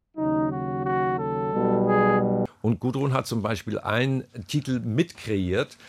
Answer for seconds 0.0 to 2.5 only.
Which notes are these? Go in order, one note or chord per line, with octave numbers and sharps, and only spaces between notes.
D#2 C#3 F#3 D#4
F#4
F#4
A4
B1 B2 G3
G#4